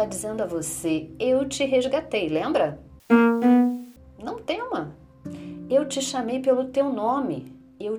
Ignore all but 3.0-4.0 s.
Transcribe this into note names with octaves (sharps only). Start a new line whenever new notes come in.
A#3
B3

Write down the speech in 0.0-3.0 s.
dizendo a você: Eu te resgatei, lembra?